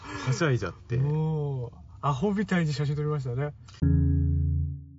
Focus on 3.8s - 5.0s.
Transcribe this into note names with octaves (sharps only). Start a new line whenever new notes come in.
E2 C#3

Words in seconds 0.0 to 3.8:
はしゃいじゃって。おーアホみたいに写真撮りましたね。